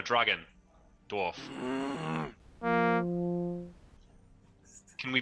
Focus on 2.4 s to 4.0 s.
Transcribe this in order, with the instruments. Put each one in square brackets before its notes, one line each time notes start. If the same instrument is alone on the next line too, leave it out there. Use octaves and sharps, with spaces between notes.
[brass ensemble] F3 [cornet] A#3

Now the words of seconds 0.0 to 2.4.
a dragon, dwarf.